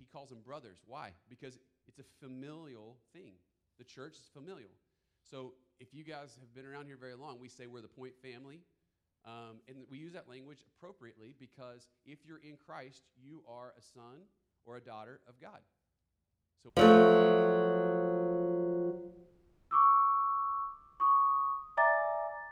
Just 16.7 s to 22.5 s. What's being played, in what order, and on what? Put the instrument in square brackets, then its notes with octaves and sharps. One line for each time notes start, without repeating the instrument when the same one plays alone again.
[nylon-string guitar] F3 F#3 A3
[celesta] C#6 D6 E6
C#6 D#6
D5 E5 G#5 A#5 D6 A6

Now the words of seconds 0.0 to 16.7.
calls them brothers. Why? Because it's a familial thing. The church is familial. So if you guys have been around here very long, we say we're the point family. Um, and we use that language appropriately because if you're in Christ, you are a son or a daughter of God. So